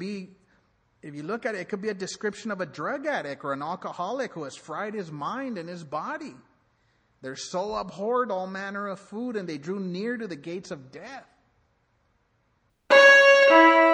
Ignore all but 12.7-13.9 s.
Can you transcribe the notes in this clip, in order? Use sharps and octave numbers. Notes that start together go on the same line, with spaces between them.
C#5
E4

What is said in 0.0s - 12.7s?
be if you look at it, it could be a description of a drug addict or an alcoholic who has fried his mind and his body. Their soul abhorred all manner of food and they drew near to the gates of death.